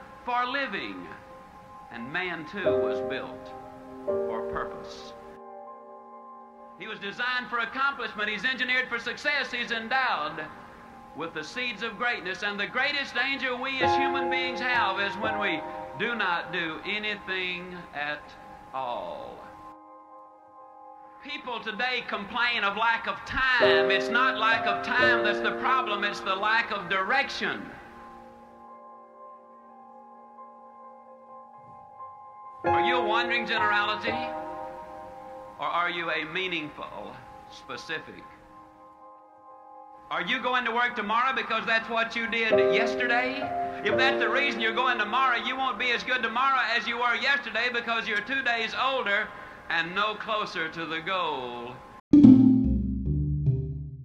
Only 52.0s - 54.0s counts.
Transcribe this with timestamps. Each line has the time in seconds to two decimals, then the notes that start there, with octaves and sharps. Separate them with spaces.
52.13 D4
52.23 A#2 A3 C4
52.64 C2
53.06 D2
53.46 C3